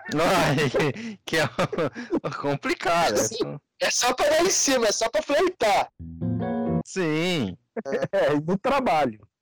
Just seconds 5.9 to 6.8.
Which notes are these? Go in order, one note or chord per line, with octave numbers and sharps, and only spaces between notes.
E2
A2 F3 B3
A#3 G#4 B4 C#5 F#5
F2 E3 A#3 E4 G4